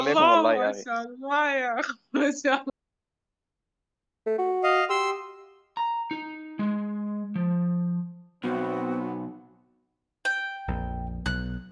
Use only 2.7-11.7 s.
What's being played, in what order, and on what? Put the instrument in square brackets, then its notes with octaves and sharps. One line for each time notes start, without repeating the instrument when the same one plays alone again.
[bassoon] A3
F#4
[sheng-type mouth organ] D#5 F5
[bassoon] G4 [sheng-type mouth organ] C6 E6
[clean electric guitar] A#5
D#4
G#3
F3
[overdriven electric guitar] B1 [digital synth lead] B3 [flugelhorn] C4 [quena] F#4
[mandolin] G5
[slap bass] A#1 F2
[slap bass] B1 [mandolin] F#6